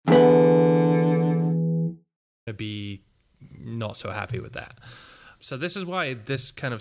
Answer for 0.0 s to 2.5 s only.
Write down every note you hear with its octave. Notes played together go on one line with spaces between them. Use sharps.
E2 D3 B3